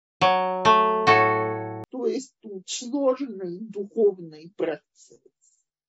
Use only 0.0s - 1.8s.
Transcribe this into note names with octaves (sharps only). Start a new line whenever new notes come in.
F#3
A3
A2 F#4 A4